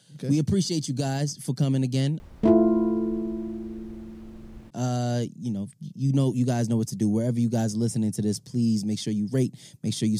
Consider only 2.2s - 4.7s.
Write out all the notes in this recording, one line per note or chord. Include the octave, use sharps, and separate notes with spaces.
A3 E4 F4